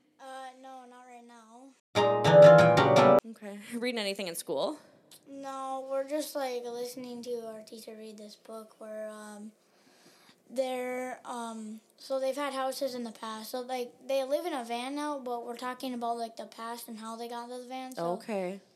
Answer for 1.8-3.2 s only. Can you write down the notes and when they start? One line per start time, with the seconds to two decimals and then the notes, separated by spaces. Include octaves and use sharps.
1.95 A#2 G#3 D#4 A#5
2.24 D3 E3 D4 D#4
2.42 D#3 E3 F4
2.58 A#2 G5 G#5
2.77 C#3 F#3 C#4 D4 F#4 G4
2.96 G3 A#3 B3 D4 E4 G4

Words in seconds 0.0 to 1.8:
Uh, no, not right now.